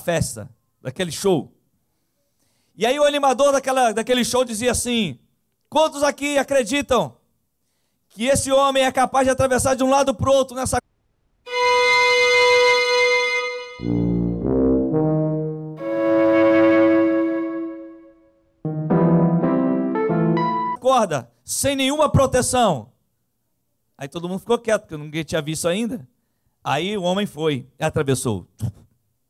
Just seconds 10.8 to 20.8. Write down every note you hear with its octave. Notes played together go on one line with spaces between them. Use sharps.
B4 D#6 C7
A#1
C2
D#3
E4 C#5
D#3
E3 F3 G3 B3 D#4
G3 C4 E4 G4
A4
E3 A3 F4
B5